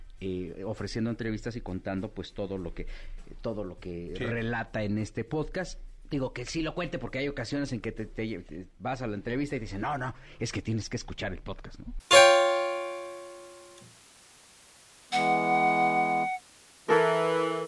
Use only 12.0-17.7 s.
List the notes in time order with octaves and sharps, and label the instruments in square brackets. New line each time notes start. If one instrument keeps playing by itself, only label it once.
[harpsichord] F4 C#5 G5
[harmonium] E3 G#3 B3 [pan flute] F#5
[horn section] E3 [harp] E4 A4 A#4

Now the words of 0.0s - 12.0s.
eh, ofreciendo entrevistas y contando pues todo lo que todo lo que Sí. relata en este podcast. Digo que sí lo cuente porque hay ocasiones en que te, te- te vas a la entrevista y dicen, no, no, es que tienes que escuchar el podcast, ¿no?